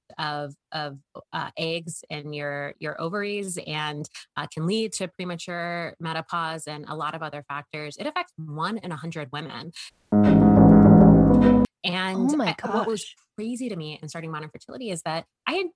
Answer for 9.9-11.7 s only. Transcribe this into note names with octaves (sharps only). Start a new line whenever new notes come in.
G#2
A1
G#2
A1
G#2
A1
A1
G#2
B3
B3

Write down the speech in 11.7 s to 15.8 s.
And oh what was crazy to me in starting modern fertility is that I had